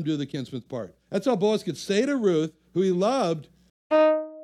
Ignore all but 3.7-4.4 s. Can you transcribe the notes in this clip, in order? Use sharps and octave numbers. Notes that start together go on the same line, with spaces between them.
D#4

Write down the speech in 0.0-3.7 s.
do the kinsman's part. That's how Boaz could say to Ruth, who he loved,